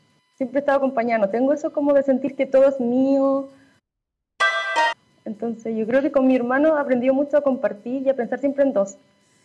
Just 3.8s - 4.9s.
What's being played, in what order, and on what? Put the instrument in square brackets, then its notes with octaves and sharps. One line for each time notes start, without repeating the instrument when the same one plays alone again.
[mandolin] E5 D6 G6
[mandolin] D#5 F5 [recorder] A#5